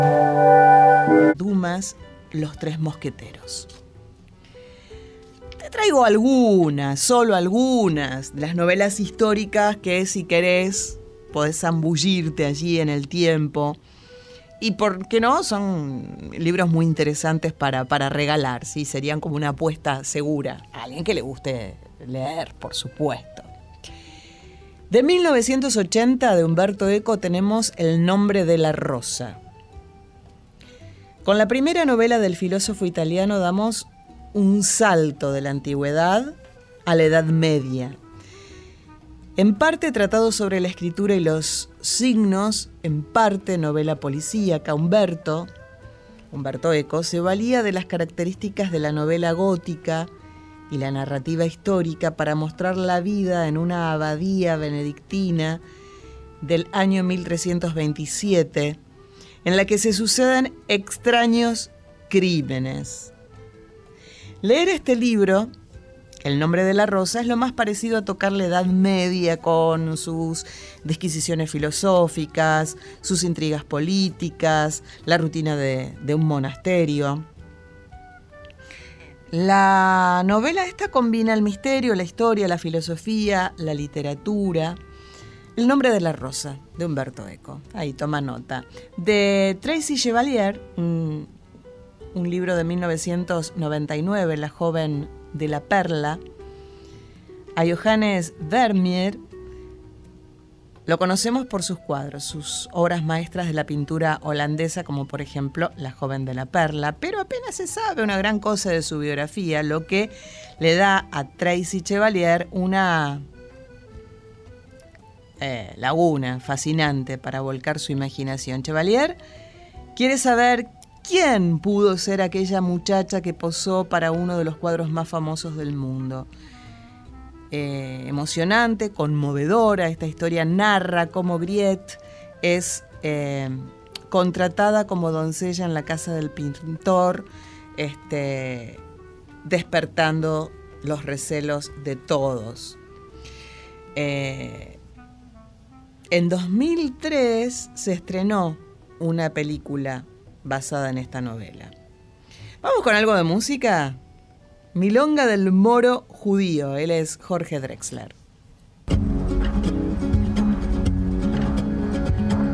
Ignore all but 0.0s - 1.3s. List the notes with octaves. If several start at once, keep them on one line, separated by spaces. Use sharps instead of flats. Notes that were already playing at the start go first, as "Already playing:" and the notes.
Already playing: D3 B4 D5 G5
B4 D5 G5
D#3 G#4 B4 D5 F5